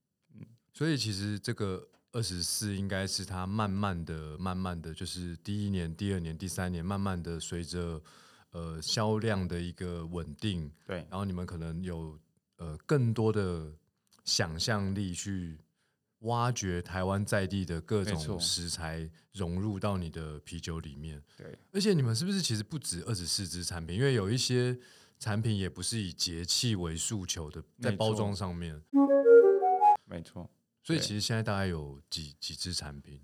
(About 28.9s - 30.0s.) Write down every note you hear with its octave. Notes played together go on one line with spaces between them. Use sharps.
C#4
C#5
A#4
G4
F#5
G#5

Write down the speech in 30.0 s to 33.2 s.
没错。所以其实现在大概有几几支产品？